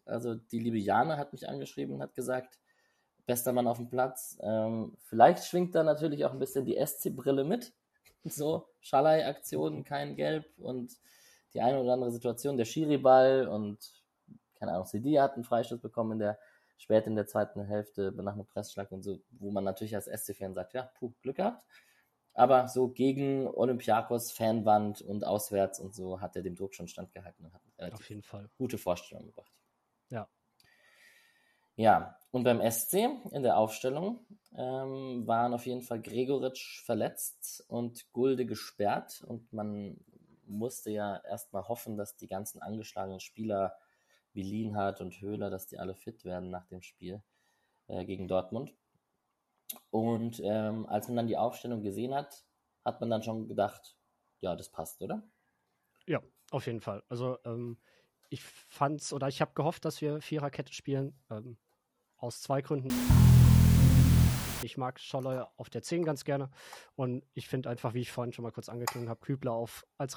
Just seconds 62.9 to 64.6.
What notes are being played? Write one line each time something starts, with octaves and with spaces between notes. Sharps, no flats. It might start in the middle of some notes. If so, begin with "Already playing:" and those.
Already playing: B3
E1
E1
C3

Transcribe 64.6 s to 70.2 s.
Ich mag Scholler auf der 10 ganz gerne. Und ich finde einfach, wie ich vorhin schon mal kurz angeklungen habe, Kübler auf, als